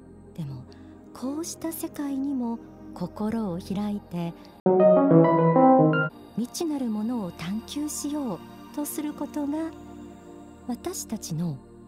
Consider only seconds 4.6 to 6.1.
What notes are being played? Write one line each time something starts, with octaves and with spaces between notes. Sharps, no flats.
F#3
D#5
C#4
E3
B5
B4
C4
D#3
F6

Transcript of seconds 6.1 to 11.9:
未知なるものを探求しようとすることが私たちの